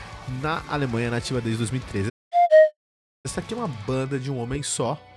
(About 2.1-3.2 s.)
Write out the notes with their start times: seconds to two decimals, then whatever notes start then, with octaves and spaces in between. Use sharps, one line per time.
2.33 F5
2.51 D#5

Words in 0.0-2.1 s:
na Alemanha nativa desde 2013.